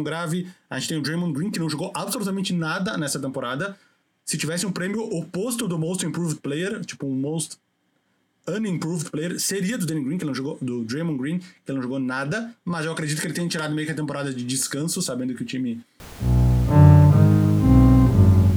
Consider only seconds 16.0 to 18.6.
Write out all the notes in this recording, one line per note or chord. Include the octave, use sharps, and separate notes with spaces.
B1
F#2 D3
G#2 D#3
B1 C4
G#1 F#2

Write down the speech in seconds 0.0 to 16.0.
grave. A gente tem o Draymond Green, que não jogou absolutamente nada nessa temporada. Se tivesse um prêmio oposto do Most Improved Player, tipo um Most Unimproved Player, seria do Danny Green, que não jogou, do Draymond Green, que não jogou nada. Mas eu acredito que ele tenha tirado meio que a temporada de descanso, sabendo que o time